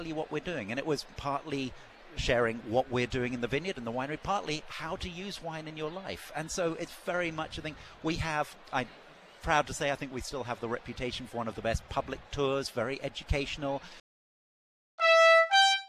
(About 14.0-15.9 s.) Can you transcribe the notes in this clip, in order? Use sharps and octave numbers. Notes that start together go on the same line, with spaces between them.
E5
G5